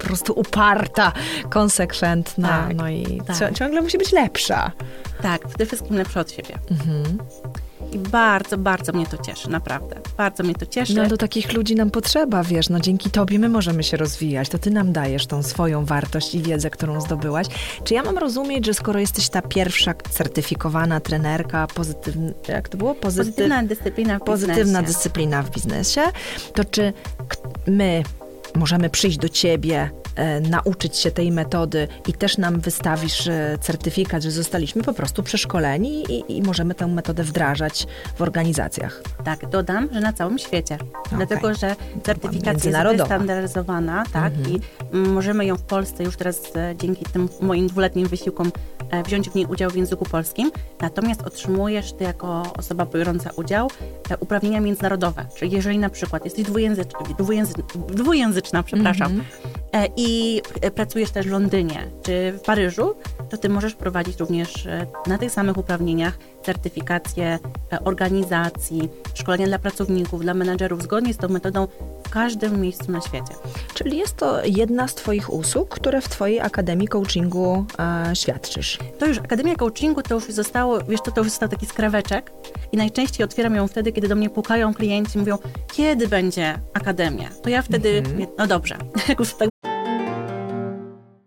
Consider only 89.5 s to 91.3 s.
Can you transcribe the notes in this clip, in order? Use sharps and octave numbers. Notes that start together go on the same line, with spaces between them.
G3 A4
A#3 A4
G4
A#2 F4
G3
A#2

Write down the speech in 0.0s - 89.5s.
prostu uparta, konsekwentna. Tak. No i tak. ciągle musi być lepsza. Tak, przede wszystkim lepsza od siebie. Mhm. I bardzo, bardzo mnie to cieszy, naprawdę. Bardzo mnie to cieszy. No do takich ludzi nam potrzeba, wiesz, no dzięki tobie my możemy się rozwijać, to ty nam dajesz tą swoją wartość i wiedzę, którą zdobyłaś. Czy ja mam rozumieć, że skoro jesteś ta pierwsza certyfikowana trenerka, pozytywna, jak to było? Pozytyw, pozytywna dyscyplina w Pozytywna biznesie. dyscyplina w biznesie, to czy my możemy przyjść do ciebie e, nauczyć się tej metody i też nam wystawisz e, certyfikat, że zostaliśmy po prostu przeszkoleni i, i możemy tę metodę wdrażać w organizacjach. Tak, dodam, że na całym świecie. Okay. Dlatego, że certyfikacja jest standaryzowana, tak, mhm. i możemy ją w Polsce już teraz e, dzięki tym moim dwuletnim wysiłkom wziąć w niej udział w języku polskim. Natomiast otrzymujesz ty jako osoba biorąca udział uprawnienia międzynarodowe. Czyli jeżeli na przykład jesteś dwujęzyczna, przepraszam, mhm. i pracujesz też w Londynie. Czy w Paryżu, to ty możesz prowadzić również na tych samych uprawnieniach certyfikację organizacji, szkolenia dla pracowników, dla menedżerów. Zgodnie z tą metodą w każdym miejscu na świecie. Czyli jest to jedna z Twoich usług, które w Twojej Akademii Coachingu e, świadczysz. To już Akademia Coachingu to już zostało, wiesz, to, to już został taki skraweczek i najczęściej otwieram ją wtedy, kiedy do mnie pukają klienci i mówią, kiedy będzie Akademia? To ja wtedy, -hmm. no dobrze, jak już tak